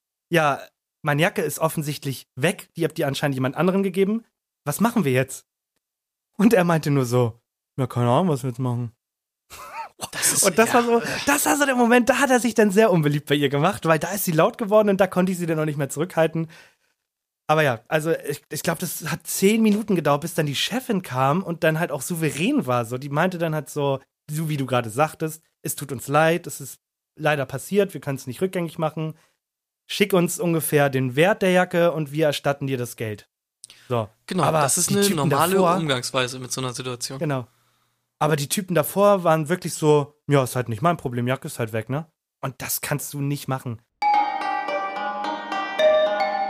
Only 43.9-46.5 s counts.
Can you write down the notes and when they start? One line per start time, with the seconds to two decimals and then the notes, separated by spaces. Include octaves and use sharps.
44.02 G#5
44.14 D#4 G5
44.41 G4
44.68 D5
44.96 G#3
45.24 D#4
45.52 G4
45.79 D5 D#5
46.06 G#3
46.20 G5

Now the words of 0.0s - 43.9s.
ja, meine Jacke ist offensichtlich weg, die habt ihr anscheinend jemand anderen gegeben. Was machen wir jetzt? Und er meinte nur so, ja, keine Ahnung, was wir jetzt machen. Das ist, und das war so, das war so der Moment, da hat er sich dann sehr unbeliebt bei ihr gemacht, weil da ist sie laut geworden und da konnte ich sie dann noch nicht mehr zurückhalten. Aber ja, also ich, ich glaube, das hat zehn Minuten gedauert, bis dann die Chefin kam und dann halt auch souverän war. So, die meinte dann halt so, so wie du gerade sagtest, es tut uns leid, es ist leider passiert, wir können es nicht rückgängig machen. Schick uns ungefähr den Wert der Jacke und wir erstatten dir das Geld. So. Genau, aber das ist eine normale davor, Umgangsweise mit so einer Situation. Genau. Aber die Typen davor waren wirklich so, ja, ist halt nicht mein Problem, Jacke ist halt weg, ne? Und das kannst du nicht machen.